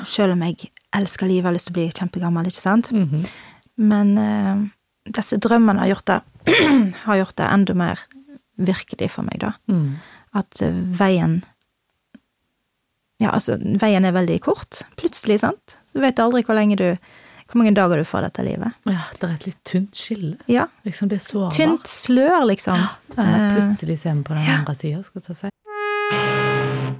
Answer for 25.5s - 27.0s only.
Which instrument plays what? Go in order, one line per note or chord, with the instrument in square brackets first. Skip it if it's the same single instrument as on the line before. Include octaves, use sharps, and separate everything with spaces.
[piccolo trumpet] G#4
[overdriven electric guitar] C2 G#3